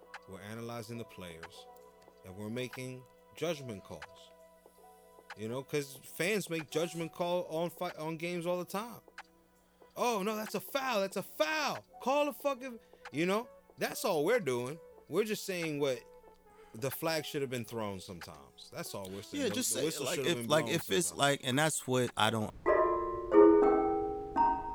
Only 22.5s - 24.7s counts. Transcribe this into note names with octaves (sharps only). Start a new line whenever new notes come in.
F4 F#4 A4 A#4 D5 D#5
E4 G#4 B4 C5
C#4 A#4 G5
C#4 A#5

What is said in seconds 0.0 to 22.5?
We're analyzing the players, and we're making judgment calls. You know, because fans make judgment call on fi- on games all the time. Oh no, that's a foul. That's a foul. Call the fucking. You know, that's all we're doing. We're just saying what the flag should have been thrown. Sometimes that's all we're saying. Yeah, just the say like if like if it's like, and that's what I don't